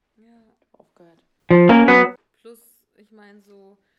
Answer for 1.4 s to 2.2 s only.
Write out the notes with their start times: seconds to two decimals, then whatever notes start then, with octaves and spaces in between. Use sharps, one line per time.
1.51 F3
1.69 A#3 C#4 A#4
1.88 F#3 B3 B4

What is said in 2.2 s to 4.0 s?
Plus, ich meine, so